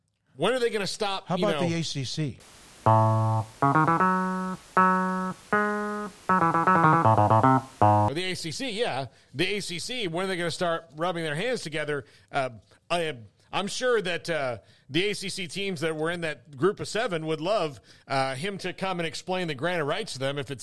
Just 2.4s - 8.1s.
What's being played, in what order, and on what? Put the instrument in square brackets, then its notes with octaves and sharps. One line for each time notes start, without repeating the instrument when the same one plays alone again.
[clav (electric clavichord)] A2
C#3
D#3
E3
F#3
F#3
G#3
F#3
E3
E3
F#3
E3
D#3
E3
A2
G#2
A2
C3
G#2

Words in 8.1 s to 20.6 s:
Or the ACC, yeah. The ACC, when are they going to start rubbing their hands together? Uh, I, I'm sure that uh, the ACC teams that were in that group of seven would love uh, him to come and explain the grant of rights to them if it's